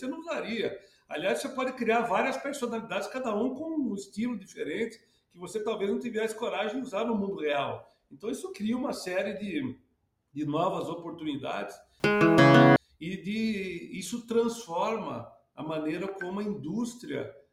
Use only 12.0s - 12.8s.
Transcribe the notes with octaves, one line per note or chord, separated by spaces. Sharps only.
G#3
E3
C#3
B3